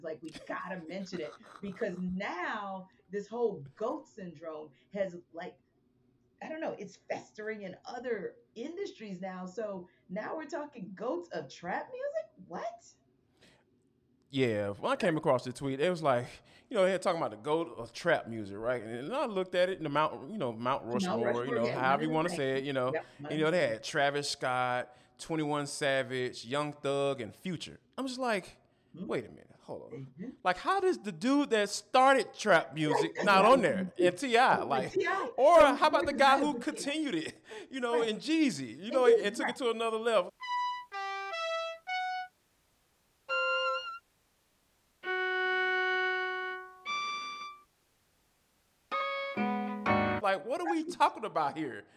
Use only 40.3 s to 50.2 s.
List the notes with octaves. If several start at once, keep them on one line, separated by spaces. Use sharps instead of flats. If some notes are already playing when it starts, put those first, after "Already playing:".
B5
G4
E5
F#5
C5 F6
F#4
D6
C#5 D#6
G#3 B3 D7
D#2 G#2 D4 F#4 C#6